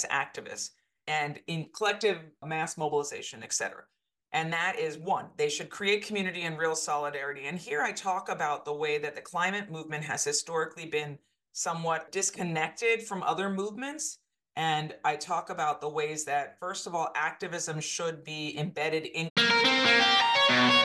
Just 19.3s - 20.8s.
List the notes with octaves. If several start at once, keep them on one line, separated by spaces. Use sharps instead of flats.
A#3
A#4
C4
A#3
G4
A#5
C#5
B2
C#5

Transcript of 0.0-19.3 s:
activists and in collective mass mobilization, et cetera. And that is one, they should create community and real solidarity. And here I talk about the way that the climate movement has historically been somewhat disconnected from other movements and I talk about the ways that, first of all, activism should be embedded in